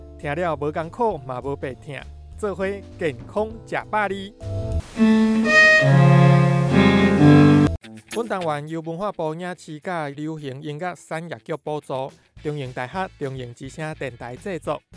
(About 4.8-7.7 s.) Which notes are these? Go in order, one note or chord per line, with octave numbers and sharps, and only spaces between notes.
A3
D#5
C#3 F3
F2 G3 G#3
E2 G2 D3